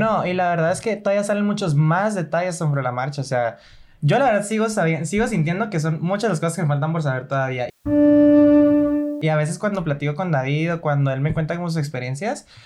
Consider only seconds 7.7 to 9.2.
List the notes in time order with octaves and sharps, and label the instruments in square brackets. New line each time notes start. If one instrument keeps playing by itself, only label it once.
[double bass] D4